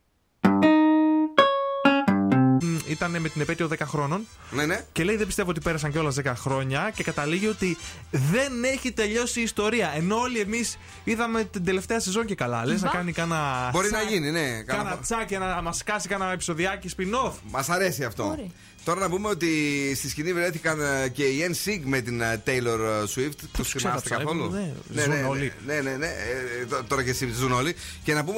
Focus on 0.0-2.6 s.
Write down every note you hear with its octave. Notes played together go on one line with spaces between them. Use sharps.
G2
D#4
C#5
C#4
G2
C3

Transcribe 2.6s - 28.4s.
μ, ήταν με την επέτειο 10 χρόνων. Ναι, ναι. Και λέει: Δεν πιστεύω ότι πέρασαν κιόλας 10 χρόνια. Και καταλήγει ότι δεν έχει τελειώσει η ιστορία. Ενώ όλοι εμείς είδαμε την τελευταία σεζόν και καλά. Λες να Μπα. κάνει κάνα. Μπορεί να γίνει, ναι. Κάνα τσάκι, να μας κάσει κάνα επεισοδιάκι spin-off. Μας αρέσει αυτό. Τώρα να πούμε ότι στη σκηνή βρέθηκαν ε, και οι NSYNC με την ε, Taylor Swift. Τους θυμάστε ξέχασα, καθόλου; ε, ναι, ναι, ζουν ναι, ναι, όλοι. ναι, ναι, ναι, ε, τ- Τώρα και εσεί ζουν όλοι. Και να πούμε